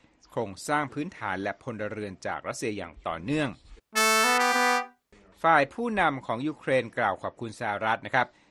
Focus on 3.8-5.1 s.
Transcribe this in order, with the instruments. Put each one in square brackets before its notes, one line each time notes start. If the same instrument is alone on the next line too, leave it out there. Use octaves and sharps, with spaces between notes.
[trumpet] A3 [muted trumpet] A4
[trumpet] B3
[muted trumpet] G4
[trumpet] B3